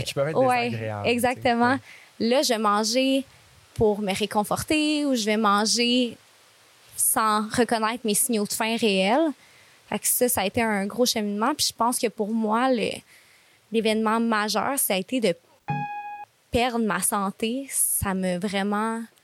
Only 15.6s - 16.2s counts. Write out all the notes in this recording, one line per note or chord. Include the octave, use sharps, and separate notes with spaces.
D3 F#3 B3 G#5